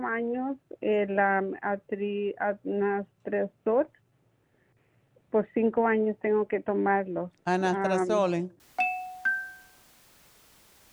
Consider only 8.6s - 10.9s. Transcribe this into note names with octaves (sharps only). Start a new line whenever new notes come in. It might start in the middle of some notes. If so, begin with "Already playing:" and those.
F#5 E7
G6